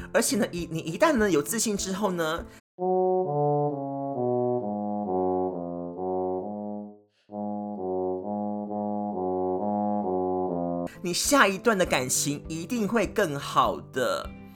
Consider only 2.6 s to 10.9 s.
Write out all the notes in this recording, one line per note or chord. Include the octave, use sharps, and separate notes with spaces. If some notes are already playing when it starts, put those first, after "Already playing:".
F#3
D3
C#3
B2
G#2
F#2
F2
F#2
G#2
G#2
F#2
G#2
G#2
F#2
G#2
F#2
F2